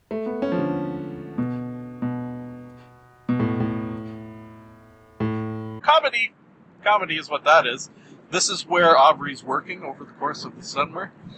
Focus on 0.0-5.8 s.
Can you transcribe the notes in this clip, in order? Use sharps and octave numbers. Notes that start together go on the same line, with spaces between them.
A3
B3
C#4
F3
D3
B2
B2
B2
A2
A2
A2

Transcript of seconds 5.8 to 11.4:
Comedy! Comedy is what that is. This is where Aubrey's working over the course of the summer.